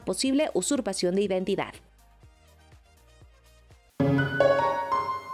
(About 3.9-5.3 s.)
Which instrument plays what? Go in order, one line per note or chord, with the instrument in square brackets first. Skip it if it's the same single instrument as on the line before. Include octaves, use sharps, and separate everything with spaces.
[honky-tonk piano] C#3
F#6
C#5
A#5
C6